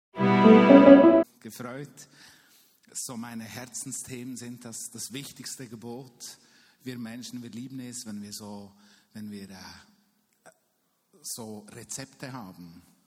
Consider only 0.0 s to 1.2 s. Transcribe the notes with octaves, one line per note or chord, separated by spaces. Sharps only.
B2 G3 B3 E4
A3
C#4
C#4
E4